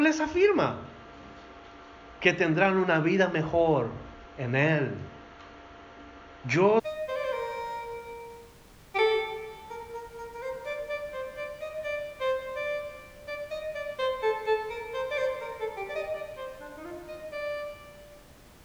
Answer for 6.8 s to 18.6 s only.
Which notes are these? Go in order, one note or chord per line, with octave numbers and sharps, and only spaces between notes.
D#5
C5
D5
C5
A#4
G4
A4
A#4
A#4
A#4
A#4
C5
D5
D5
C5
D5
D#5
D5
C5
D5
D5
D#5
D5
C5
A4
A4
A#4
C5
D5
C5
A#4
A4
G4
D5
D#5
D5
C5
D4
D#4
F4
D#5
D5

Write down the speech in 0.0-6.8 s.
les afirma que tendrán una vida mejor en Él. Yo